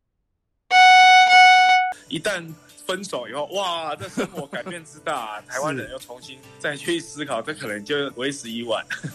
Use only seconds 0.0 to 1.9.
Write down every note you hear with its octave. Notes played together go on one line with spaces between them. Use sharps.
F#5
F#5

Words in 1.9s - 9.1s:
一旦分手以后，哇，这生活改变之大， 台湾人又重新再去思考，这可能就为时已晚。